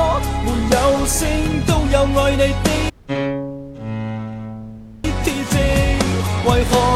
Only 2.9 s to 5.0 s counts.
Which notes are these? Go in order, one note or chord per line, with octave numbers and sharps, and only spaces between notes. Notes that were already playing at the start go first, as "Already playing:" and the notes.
C#3
A2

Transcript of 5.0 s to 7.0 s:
铁证。为何